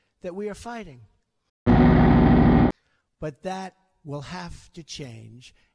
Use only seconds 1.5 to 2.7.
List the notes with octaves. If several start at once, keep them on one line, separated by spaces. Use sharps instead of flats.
D#1 A#1 B2